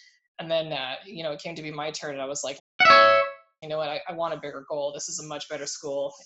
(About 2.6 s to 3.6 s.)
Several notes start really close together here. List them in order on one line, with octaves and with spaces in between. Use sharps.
F#5 E5 C#5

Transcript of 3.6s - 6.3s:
you know what i, I want a bigger goal this is a much better school